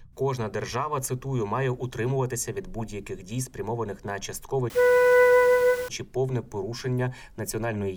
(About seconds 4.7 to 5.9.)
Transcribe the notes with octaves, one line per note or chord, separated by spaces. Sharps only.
B4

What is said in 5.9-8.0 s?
чи повне порушення національної